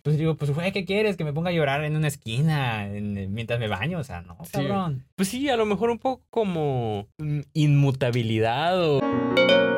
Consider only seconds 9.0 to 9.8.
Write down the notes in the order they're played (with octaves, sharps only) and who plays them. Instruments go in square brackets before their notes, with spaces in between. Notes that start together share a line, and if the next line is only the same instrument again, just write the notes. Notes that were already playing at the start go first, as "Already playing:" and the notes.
Already playing: [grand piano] A#3 C#4 [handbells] D5
[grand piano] B2
F#3
[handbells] C5
[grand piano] A#3 [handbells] C#5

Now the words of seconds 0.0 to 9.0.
Pues digo, pues, güey, ¿qué quieres? Que me ponga a llorar en una esquina en- mientras me baño, o sea, no, Sí. cabrón. Pues sí, a lo mejor un poco como mm, inmutabilidad o...